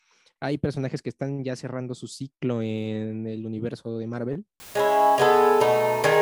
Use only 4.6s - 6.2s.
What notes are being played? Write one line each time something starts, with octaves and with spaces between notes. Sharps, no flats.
G#3 C#4 E4
G#3 B3 E4 A4
B2 A3 D#4
D#3 G#3 D#4 G#4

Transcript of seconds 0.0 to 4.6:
Hay personajes que están ya cerrando su ciclo en el universo de Marvel,